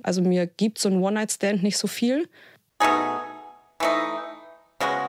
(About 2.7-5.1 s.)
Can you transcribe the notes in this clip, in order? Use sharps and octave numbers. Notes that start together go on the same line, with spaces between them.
B2 A3 D#4 G#4
E3 A3 D#4
C#3 G#3 B3 F#4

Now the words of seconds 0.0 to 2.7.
Also mir gibt so ein One-Night-Stand nicht so viel,